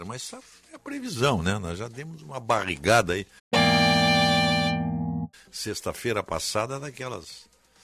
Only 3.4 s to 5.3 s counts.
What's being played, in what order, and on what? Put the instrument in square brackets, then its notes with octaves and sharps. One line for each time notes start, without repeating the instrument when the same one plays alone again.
[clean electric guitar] E2 G#2 A#3 [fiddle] D5 G5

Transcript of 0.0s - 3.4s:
Mas é a previsão, né? Nós já demos uma barrigada aí